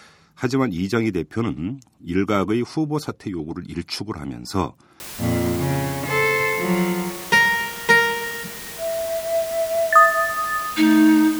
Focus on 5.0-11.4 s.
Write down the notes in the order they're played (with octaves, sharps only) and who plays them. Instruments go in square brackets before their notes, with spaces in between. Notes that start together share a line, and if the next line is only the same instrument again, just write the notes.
[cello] F2 A#2
C#3
A4 C5
F3 F#3
[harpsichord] A#4
A#4
[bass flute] E5
[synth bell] D#6 A6
[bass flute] A3 [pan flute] D#4